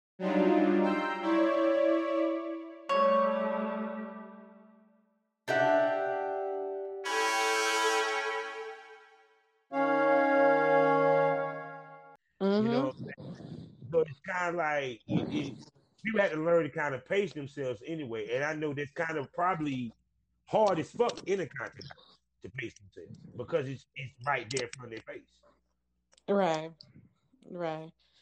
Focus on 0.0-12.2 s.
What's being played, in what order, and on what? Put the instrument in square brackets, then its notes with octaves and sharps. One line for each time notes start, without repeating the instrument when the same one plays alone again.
[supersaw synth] F#3 G3 D4 D#4 F4
G5 A#5 C6 E6 G6
E4 C#5 D5
[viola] G3 A3 [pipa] C#5
[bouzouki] D4 G4 E5 F#5
[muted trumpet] C#4 [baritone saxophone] E4 [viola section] A4 G5
[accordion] D#3 C#4 C#5 F5